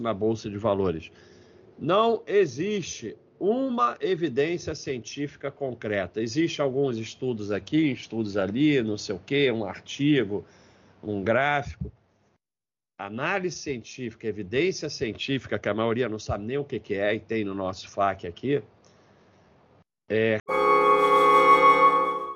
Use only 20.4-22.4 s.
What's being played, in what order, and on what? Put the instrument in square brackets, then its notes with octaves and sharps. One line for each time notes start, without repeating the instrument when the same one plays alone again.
[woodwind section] C#2 F3 D4 G#4 C#6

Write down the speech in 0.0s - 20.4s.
na bolsa de valores. Não existe uma evidência científica concreta. Existem alguns estudos aqui, estudos ali, não sei o quê, um artigo, um gráfico. Análise científica, evidência científica, que a maioria não sabe nem o que, que é e tem no nosso FAQ aqui, é,